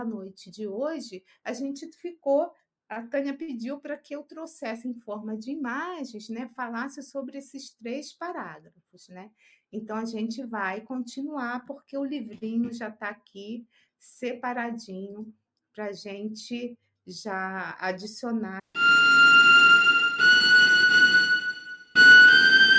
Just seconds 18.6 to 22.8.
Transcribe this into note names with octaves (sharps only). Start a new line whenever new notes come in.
F6
F#6
F#6
F#6
G6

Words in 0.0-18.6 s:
noite de hoje, a gente ficou a Tânia pediu para que eu trouxesse em forma de imagens, né, falasse sobre esses três parágrafos, né? Então a gente vai continuar porque o livrinho já está aqui separadinho para a gente já adicionar